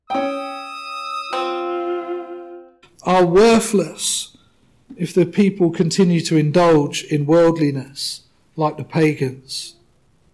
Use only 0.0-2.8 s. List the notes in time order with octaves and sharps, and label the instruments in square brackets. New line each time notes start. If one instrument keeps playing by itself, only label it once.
[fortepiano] C#4 G5 [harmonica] D#6 E6
[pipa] C4 [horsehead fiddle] F4